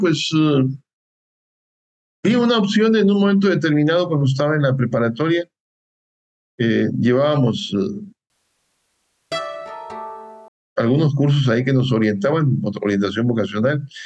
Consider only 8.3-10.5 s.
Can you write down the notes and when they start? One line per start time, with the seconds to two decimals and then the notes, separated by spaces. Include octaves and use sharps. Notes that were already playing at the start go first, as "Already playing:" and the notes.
9.32 F#4 D5 E5 G5
9.66 A4 A#4 D#5
9.90 A3 F#4 G4